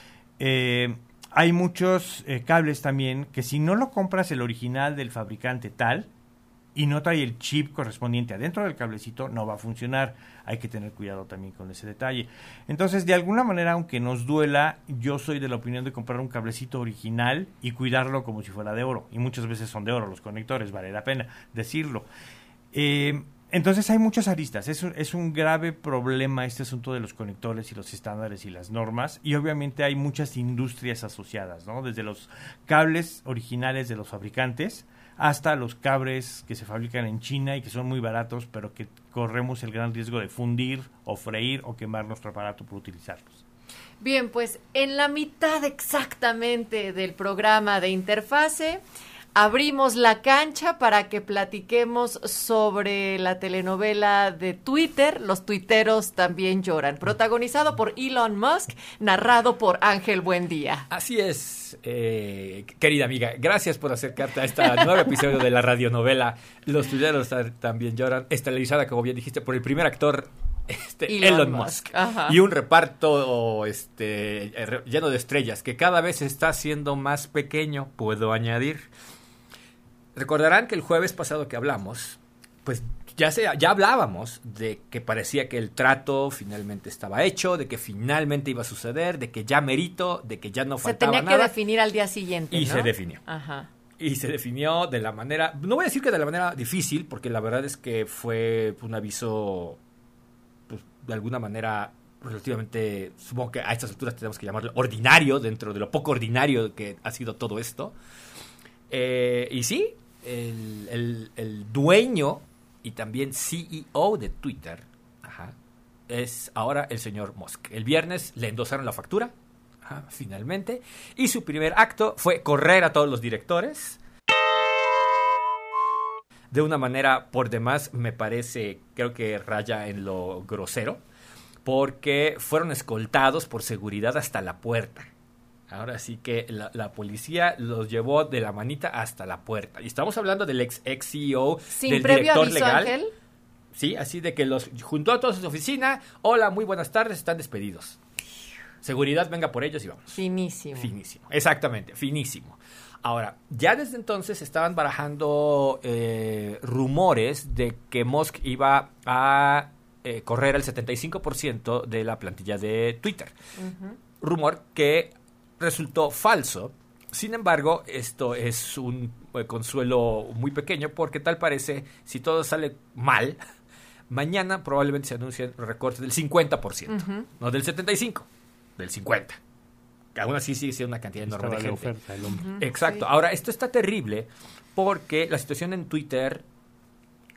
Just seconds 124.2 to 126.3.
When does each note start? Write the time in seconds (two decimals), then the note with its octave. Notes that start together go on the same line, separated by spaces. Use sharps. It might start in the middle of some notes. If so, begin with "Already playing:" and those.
124.29 A4 C5 D#5
124.84 B5
125.73 C6 C#6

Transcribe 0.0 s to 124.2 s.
Eh, hay muchos eh, cables también que si no lo compras el original del fabricante tal, y no trae el chip correspondiente adentro del cablecito, no va a funcionar. Hay que tener cuidado también con ese detalle. Entonces, de alguna manera, aunque nos duela, yo soy de la opinión de comprar un cablecito original y cuidarlo como si fuera de oro. Y muchas veces son de oro los conectores, vale la pena decirlo. Eh, Entonces hay muchas aristas. Es es un grave problema este asunto de los conectores y los estándares y las normas. Y obviamente hay muchas industrias asociadas, ¿no? Desde los cables originales de los fabricantes hasta los cables que se fabrican en China y que son muy baratos, pero que corremos el gran riesgo de fundir o freír o quemar nuestro aparato por utilizarlos. Bien, pues en la mitad exactamente del programa de interfase abrimos la cancha para que platiquemos sobre la telenovela de Twitter, Los tuiteros también lloran, protagonizado por Elon Musk, narrado por Ángel Buendía. Así es, eh, querida amiga, gracias por acercarte a este nuevo episodio de la radionovela. Los tuiteros también lloran, estelarizada, como bien dijiste, por el primer actor este, Elon, Musk, y un reparto este, lleno de estrellas que cada vez está siendo más pequeño, puedo añadir. Recordarán que el jueves pasado que hablamos, pues ya, se, ya hablábamos de que parecía que el trato finalmente estaba hecho, de que finalmente iba a suceder, de que ya merito, de que ya no faltaba nada. Se tenía que definir al día siguiente. Y se definió. Ajá. Y se definió de la manera, no voy a decir que de la manera difícil, porque la verdad es que fue un aviso de alguna manera relativamente, supongo que a estas alturas tenemos que llamarlo ordinario, dentro de lo poco ordinario que ha sido todo esto. Eh, y sí, el, dueño y también CEO de Twitter es ahora el señor Musk. El viernes le endosaron la factura, finalmente, y su primer acto fue correr a todos los directores